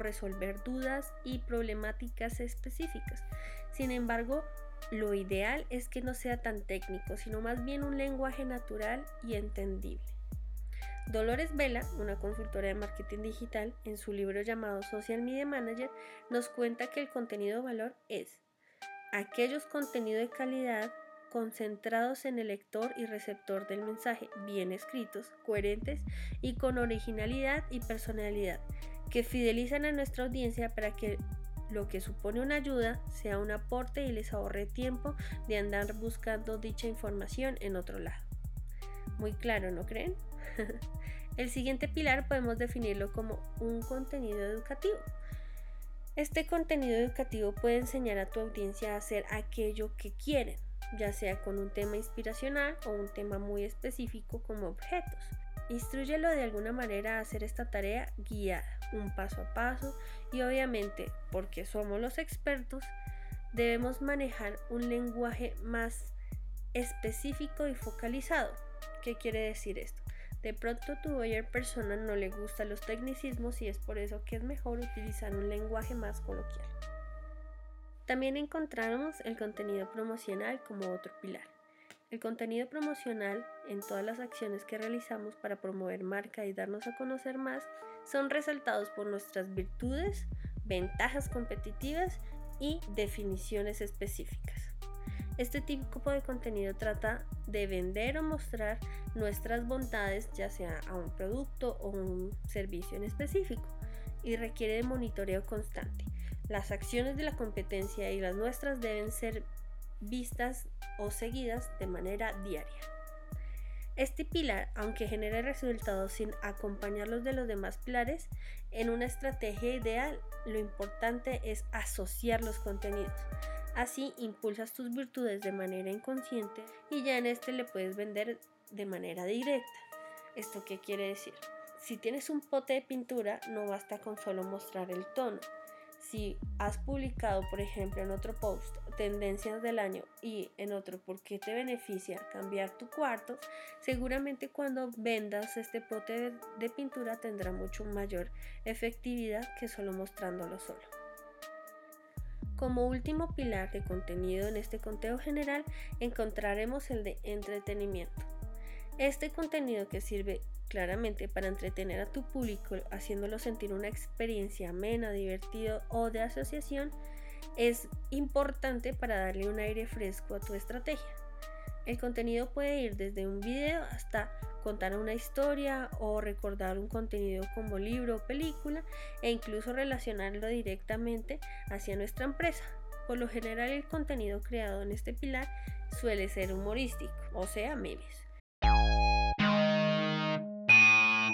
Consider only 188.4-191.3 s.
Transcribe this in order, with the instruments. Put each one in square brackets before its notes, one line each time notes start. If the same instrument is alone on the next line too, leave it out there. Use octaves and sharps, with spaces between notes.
[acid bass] A1 [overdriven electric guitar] G#5
[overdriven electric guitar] D#3 [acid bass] G#3
[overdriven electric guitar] A2 [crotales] D#7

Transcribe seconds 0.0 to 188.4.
resolver dudas y problemáticas específicas. Sin embargo, lo ideal es que no sea tan técnico, sino más bien un lenguaje natural y entendible. Dolores Vela, una consultora de marketing digital, en su libro llamado Social Media Manager, nos cuenta que el contenido de valor es aquellos contenidos de calidad concentrados en el lector y receptor del mensaje, bien escritos, coherentes y con originalidad y personalidad, que fidelizan a nuestra audiencia para que lo que supone una ayuda sea un aporte y les ahorre tiempo de andar buscando dicha información en otro lado. Muy claro, ¿no creen? el siguiente pilar podemos definirlo como un contenido educativo. Este contenido educativo puede enseñar a tu audiencia a hacer aquello que quieren, ya sea con un tema inspiracional o un tema muy específico como objetos. Instruyelo de alguna manera a hacer esta tarea guiada, un paso a paso y obviamente, porque somos los expertos, debemos manejar un lenguaje más específico y focalizado. ¿Qué quiere decir esto? De pronto tu buyer persona no le gustan los tecnicismos y es por eso que es mejor utilizar un lenguaje más coloquial. También encontramos el contenido promocional como otro pilar. El contenido promocional en todas las acciones que realizamos para promover marca y darnos a conocer más son resaltados por nuestras virtudes, ventajas competitivas y definiciones específicas. Este tipo de contenido trata de vender o mostrar nuestras bondades ya sea a un producto o un servicio en específico y requiere de monitoreo constante. Las acciones de la competencia y las nuestras deben ser vistas o seguidas de manera diaria. Este pilar, aunque genere resultados sin acompañarlos de los demás pilares, en una estrategia ideal lo importante es asociar los contenidos. Así impulsas tus virtudes de manera inconsciente y ya en este le puedes vender de manera directa. ¿Esto qué quiere decir? Si tienes un pote de pintura, no basta con solo mostrar el tono si has publicado, por ejemplo, en otro post tendencias del año y en otro por qué te beneficia cambiar tu cuarto, seguramente cuando vendas este pote de pintura tendrá mucho mayor efectividad que solo mostrándolo solo. Como último pilar de contenido en este conteo general encontraremos el de entretenimiento. Este contenido que sirve claramente para entretener a tu público, haciéndolo sentir una experiencia amena, divertido o de asociación, es importante para darle un aire fresco a tu estrategia. El contenido puede ir desde un video hasta contar una historia o recordar un contenido como libro o película e incluso relacionarlo directamente hacia nuestra empresa. Por lo general el contenido creado en este pilar suele ser humorístico, o sea, memes